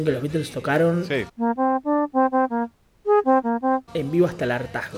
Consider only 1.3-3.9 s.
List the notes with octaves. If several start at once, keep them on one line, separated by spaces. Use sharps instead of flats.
A#3
C4
D4
C4
C4
A#3
G#4
C4
A#3
C4